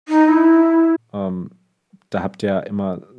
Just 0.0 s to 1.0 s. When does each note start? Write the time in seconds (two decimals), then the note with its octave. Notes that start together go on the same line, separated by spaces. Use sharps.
0.08 D#4
0.28 E4